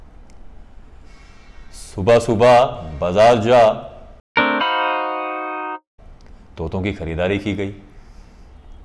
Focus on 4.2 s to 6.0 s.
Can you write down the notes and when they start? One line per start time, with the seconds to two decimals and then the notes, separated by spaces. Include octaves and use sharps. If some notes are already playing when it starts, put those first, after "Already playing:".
4.37 A3 C4 D4 A#4
4.60 D#4 F#4 C5 F5 B5